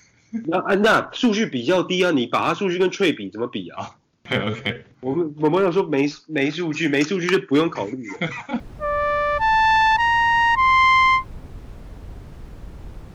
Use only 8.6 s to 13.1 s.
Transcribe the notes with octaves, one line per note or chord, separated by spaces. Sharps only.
D5
A5
A#5
C6